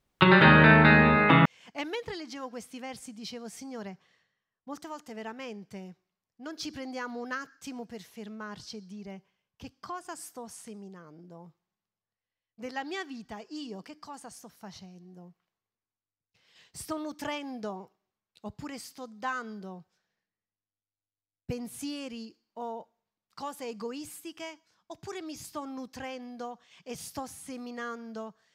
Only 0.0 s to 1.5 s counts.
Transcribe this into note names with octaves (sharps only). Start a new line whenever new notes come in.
F#3
G3
D#2 D#3 G#3
A3
G#3
C#3 E3